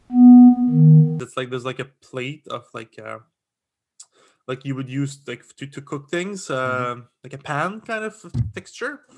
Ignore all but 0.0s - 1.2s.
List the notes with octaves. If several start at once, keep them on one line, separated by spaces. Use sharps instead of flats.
B3
D#3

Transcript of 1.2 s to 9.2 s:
It's like there's like a plate of like uh like you would use like to, to cook things, um, like a pan kind of texture